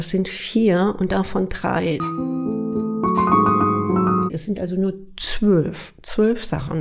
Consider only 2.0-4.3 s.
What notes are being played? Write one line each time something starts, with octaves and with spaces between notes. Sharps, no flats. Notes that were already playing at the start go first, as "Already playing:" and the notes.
Already playing: E3 D#6
C4
A3
A3
F#3 C#6
C6
D#6
G#2 C#6
D#6
G#2 D#6
F#3
E6
D#6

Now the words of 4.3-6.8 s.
Das sind also nur zwölf. Zwölf Sachen.